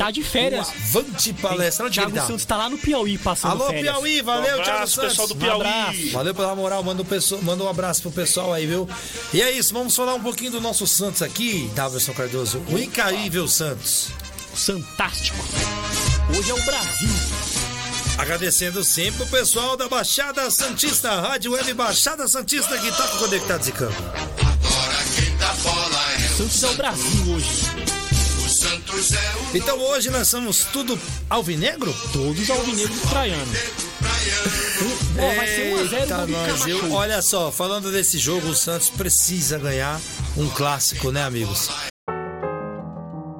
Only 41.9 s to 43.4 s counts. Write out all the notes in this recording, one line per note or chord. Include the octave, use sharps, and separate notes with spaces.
E2 F#4 A4
E2
D#3 G#4 C5
G#3
E2
E2
D#3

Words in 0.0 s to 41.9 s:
Tá de férias. Avante palestra. Onde Thiago ele tá? Santos tá lá no Piauí passando Alô, férias. Piauí, Um valeu, Thiago abraço, Santos. pessoal do Um Piauí. abraço. Valeu pela moral, manda um, pessoal, manda um abraço pro pessoal aí, viu? E é isso, vamos falar um pouquinho do nosso Santos aqui, Davidson Cardoso. O incaível Santos. Fantástico. Hoje é o Brasil. Agradecendo sempre o pessoal da Baixada Santista, Rádio Web Baixada Santista que toca Conectados em Campo. Agora quem dá bola é Santos é o Brasil hoje. o Santos é o Então hoje nós somos tudo alvinegro? Todos alvinegros praianos. Ó, vai ser 1x0 Eita, gol do nós, eu- Olha só, falando desse jogo, o Santos precisa ganhar um clássico, né, amigos?